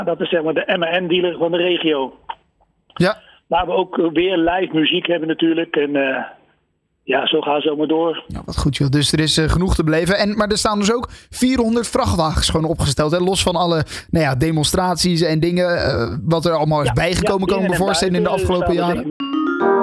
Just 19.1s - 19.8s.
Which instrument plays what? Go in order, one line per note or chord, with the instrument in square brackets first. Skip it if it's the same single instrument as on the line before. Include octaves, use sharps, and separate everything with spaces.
[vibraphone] C#4
D#4
F4
[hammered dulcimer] G3 A#3 D#4 [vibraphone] G4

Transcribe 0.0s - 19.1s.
Dat is zeg maar de MN-dealer van de regio. Ja. Waar we ook weer live muziek hebben natuurlijk. En uh, ja, zo gaan ze maar door. Ja, wat goed joh. Dus er is uh, genoeg te beleven. En, maar er staan dus ook 400 vrachtwagens gewoon opgesteld. Hè? Los van alle nou ja, demonstraties en dingen. Uh, wat er allemaal is ja, bijgekomen, ja, ik me voorstellen in de afgelopen jaren.